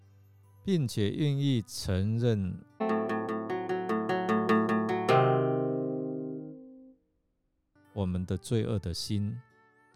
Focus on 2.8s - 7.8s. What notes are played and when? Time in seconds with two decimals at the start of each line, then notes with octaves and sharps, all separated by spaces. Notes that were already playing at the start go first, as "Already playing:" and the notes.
Already playing: F#3 A3 C4
2.89 A2
3.09 A2
3.29 A2
3.50 F#3
3.69 F#3
3.89 A2
4.09 F#3
4.29 A2
4.49 A2
4.69 A2
4.89 F#3
5.09 C3 D#3 C4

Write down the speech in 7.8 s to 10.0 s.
我们的罪恶的心，